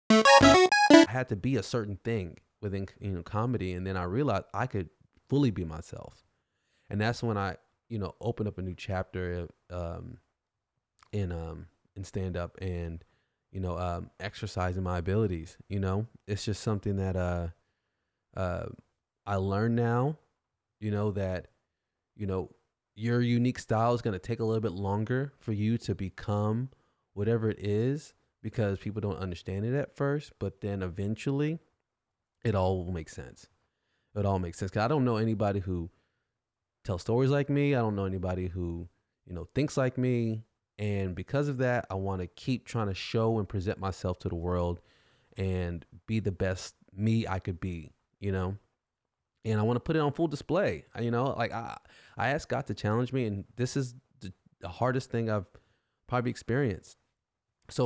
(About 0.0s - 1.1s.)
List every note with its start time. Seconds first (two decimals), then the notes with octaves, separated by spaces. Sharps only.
0.10 A3
0.25 C#5 G#5 A#5
0.41 G1 C#4 E5
0.54 F#4
0.72 G#5
0.90 D4 E4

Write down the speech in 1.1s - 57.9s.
had to be a certain thing within, you know, comedy. And then I realized I could fully be myself. And that's when I, you know, opened up a new chapter, um, in, um, in stand up and, you know, um, exercising my abilities, you know, it's just something that, uh, uh, I learn now, you know, that, you know, your unique style is going to take a little bit longer for you to become whatever it is because people don't understand it at first, but then eventually it all will make sense. It all makes sense. Cause I don't know anybody who tells stories like me. I don't know anybody who, you know, thinks like me. And because of that, I want to keep trying to show and present myself to the world and be the best me I could be, you know? And I want to put it on full display. You know, like I, I asked God to challenge me, and this is the, the hardest thing I've probably experienced so